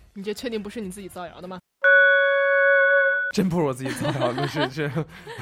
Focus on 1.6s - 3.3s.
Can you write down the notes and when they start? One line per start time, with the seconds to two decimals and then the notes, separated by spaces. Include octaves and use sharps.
1.84 C#5 F#6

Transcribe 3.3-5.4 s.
真不是我自己造谣，的是是，